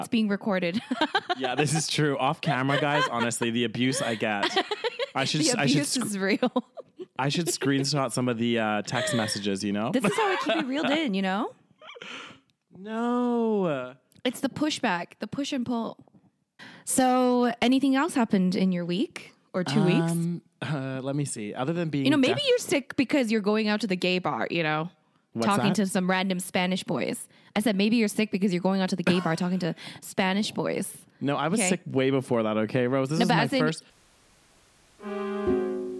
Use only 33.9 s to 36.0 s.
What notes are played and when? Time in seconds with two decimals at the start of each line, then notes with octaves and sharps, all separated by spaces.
35.01 G#3 G4
35.47 C4 F#4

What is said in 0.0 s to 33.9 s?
it's being recorded. Yeah, this is true. Off camera, guys. Honestly, the abuse I get. I should the I should abuse sc- is real. I should screenshot some of the uh, text messages. You know. this is how I keep it reeled in. You know, no. it's the pushback, the push and pull. So, anything else happened in your week or two weeks? Um, uh, let me see. Other than being, You know, maybe def- you're sick because you're going out to the gay bar, you know, What's talking that? to some random Spanish boys. I said, maybe you're sick because you're going out to the gay bar talking to Spanish boys. no, I was okay. sick way before that. Okay, Rose. This No, is my in, first.